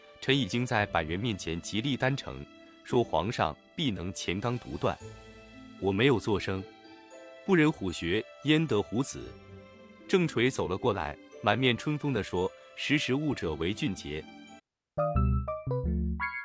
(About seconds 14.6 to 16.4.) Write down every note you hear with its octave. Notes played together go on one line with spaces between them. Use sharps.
D#3 D5 F5 D#6
C#2 B2 G3 E6
D#5 D6
C3 B4
D2 F3 A3
B5 C#6 F6 G#6 C7 C#7